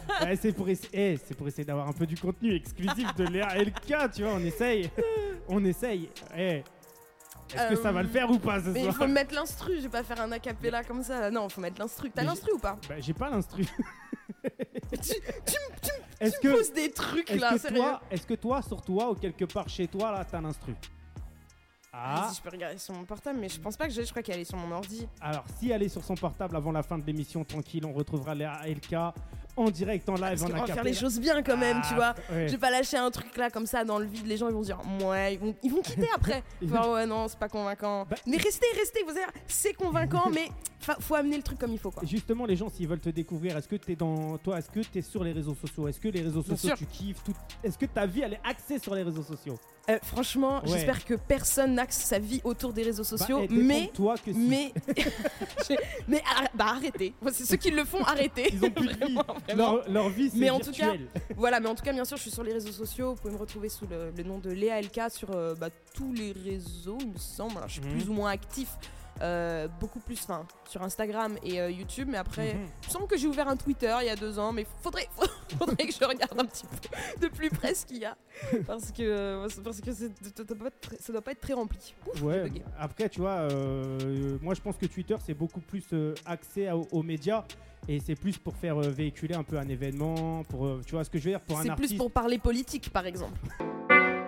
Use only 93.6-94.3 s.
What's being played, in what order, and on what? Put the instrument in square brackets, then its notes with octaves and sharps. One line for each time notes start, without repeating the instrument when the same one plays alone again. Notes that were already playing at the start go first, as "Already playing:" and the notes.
Already playing: [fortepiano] E3 A3 C4 F#4
[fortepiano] F#3 C4 F#4 B4 [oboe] D4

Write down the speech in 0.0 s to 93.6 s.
ouais, c'est pour, essa- eh, pour essayer d'avoir un peu du contenu exclusif de Léa LK, tu vois, on essaye. On essaye. Eh, Est-ce que ça va le faire ou pas ce Mais il faut mettre l'instru, je vais pas faire un acapella comme ça. Non, faut mettre l'instru. T'as l'instru ou pas Bah, J'ai pas l'instru. Tu, tu, me- tu, tu me poses des trucs est-ce là, est-ce que toi, sur toi ou quelque part chez toi, là, t'as l'instru? Ah, Vas-y, je peux regarder sur mon portable, mais je pense pas que j'ai. Je crois qu'elle est sur mon ordi. alors si elle est sur son portable avant la fin de l'émission, tranquille, on retrouvera Léa LK en direct, en live, Parce en qu'on va faire les choses bien quand même, tu vois. Ah, ouais. Je vais pas lâcher un truc là comme ça dans le vide, les gens ils vont dire ouais, ils vont, ils vont quitter après. Ouais non, c'est pas convaincant. Bah, mais restez, restez, vous allez dire, c'est convaincant, mais fa- faut amener le truc comme il faut quoi. Justement, les gens, s'ils veulent te découvrir, est-ce que t'es dans toi, est-ce que t'es sur les réseaux sociaux, est-ce que les réseaux sociaux tu kiffes, tout... est-ce que ta vie elle est axée sur les réseaux sociaux? Euh, franchement, Ouais. j'espère que personne n'axe sa vie autour des réseaux sociaux, Bah, eh, mais. toi que si. Mais, J'ai- mais arr- bah arrêtez. C'est ceux qui le font, arrêtez. Ils ont plus de vie. Leur, leur vie, c'est Mais en tout virtuel. Voilà, mais en tout cas, bien sûr, je suis sur les réseaux sociaux. Vous pouvez me retrouver sous le, le nom de Léa LK sur euh, bah, tous les réseaux, il me semble. Alors, je suis Mhm. plus ou moins actif, euh, beaucoup plus, enfin, sur Instagram et euh, YouTube. Mais après, Mhm. il me semble que j'ai ouvert un Twitter il y a deux ans, mais faudrait, faudrait que je regarde un petit peu de plus près ce qu'il y a, parce que euh, parce que ça doit pas être très- rempli. Ouf, Ouais, après, tu vois, moi je pense que Twitter c'est beaucoup plus axé à- aux médias et c'est plus pour faire euh, véhiculer un peu un événement, pour, euh, tu vois ce que je veux dire, pour un C'est artiste. plus pour parler politique, par exemple.